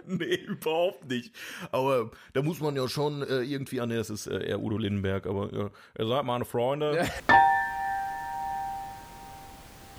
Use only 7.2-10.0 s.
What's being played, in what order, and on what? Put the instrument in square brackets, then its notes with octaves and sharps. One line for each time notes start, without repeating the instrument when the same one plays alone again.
[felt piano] G5 A#5 A6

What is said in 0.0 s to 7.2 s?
nee, überhaupt nicht. Aber da muss man ja schon äh, irgendwie an, nee, das ist äh, eher Udo Lindenberg, aber ja, ihr seid meine Freunde.